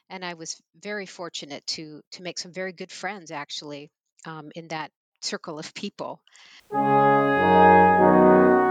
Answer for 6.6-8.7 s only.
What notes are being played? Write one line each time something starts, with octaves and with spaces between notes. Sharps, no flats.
C#3 G#3 C#4 G#4
F#2 F#3 D#4
F#2 D#3 F#3 B3 D#4 F#4